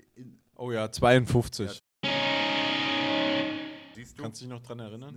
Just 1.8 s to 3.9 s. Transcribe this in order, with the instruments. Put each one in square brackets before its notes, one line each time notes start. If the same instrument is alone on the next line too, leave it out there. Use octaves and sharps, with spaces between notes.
[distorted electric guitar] C#4 D#4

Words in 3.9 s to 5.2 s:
Ja, du? Kannst du dich noch dran erinnern?